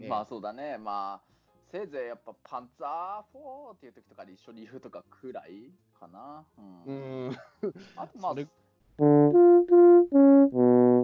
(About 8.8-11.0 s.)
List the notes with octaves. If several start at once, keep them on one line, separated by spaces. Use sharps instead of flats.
D3
F4
F4
C#4
B2